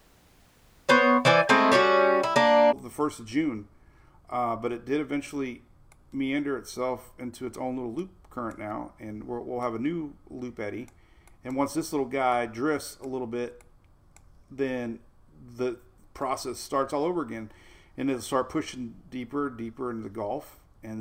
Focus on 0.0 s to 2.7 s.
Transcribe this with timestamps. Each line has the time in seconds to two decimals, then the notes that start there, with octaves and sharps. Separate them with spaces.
0.89 B3 C5 C#5
1.25 E3 C5 D5 G#5
1.49 G#3 A3 C4 E4
1.72 G3 C#4 F4 F#4
2.23 E4
2.36 A#3 D4